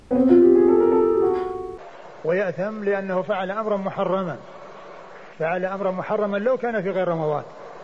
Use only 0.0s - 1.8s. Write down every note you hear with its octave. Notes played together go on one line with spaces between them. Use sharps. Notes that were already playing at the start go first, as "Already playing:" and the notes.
B3
C4
F4
G4
G#4
A4
A#4
A4
G4
F#4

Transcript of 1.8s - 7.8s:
ويأثم لأنه فعل أمرا محرما. فعل أمرا محرما لو كان في غير رمضان.